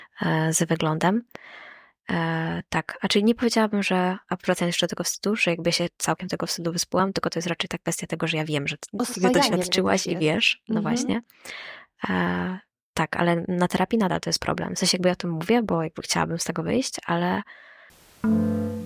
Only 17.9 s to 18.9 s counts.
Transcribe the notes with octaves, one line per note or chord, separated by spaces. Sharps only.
G2 F3 A3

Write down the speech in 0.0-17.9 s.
z wyglądem. E, tak, a czyli nie powiedziałabym, że, a wracając jeszcze do tego wstydu, że jakby się całkiem tego wstydu wyspłam, tylko to jest raczej ta kwestia tego, że ja wiem, że ty doświadczyłaś i wiesz, no mhm. właśnie. E, tak, ale na terapii nadal to jest problem. W sensie jakby ja o tym mówię, bo jakby chciałabym z tego wyjść, ale